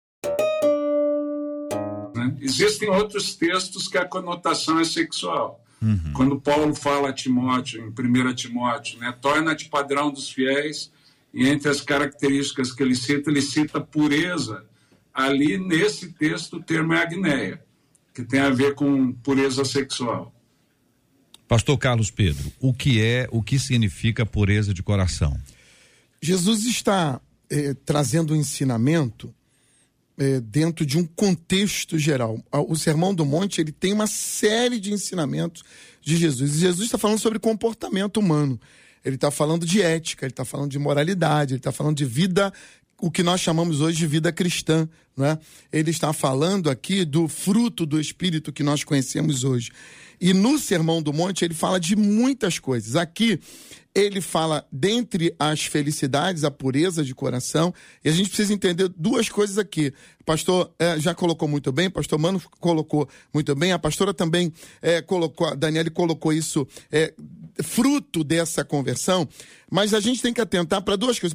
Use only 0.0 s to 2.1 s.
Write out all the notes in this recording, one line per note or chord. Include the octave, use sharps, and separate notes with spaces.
E2
D#5
D4
G#2